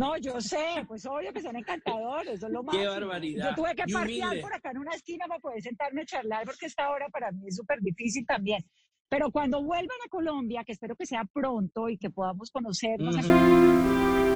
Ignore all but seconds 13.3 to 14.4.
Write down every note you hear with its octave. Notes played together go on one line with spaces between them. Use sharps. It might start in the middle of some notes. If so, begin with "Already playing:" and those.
Already playing: F3 C4 E4 F4
G4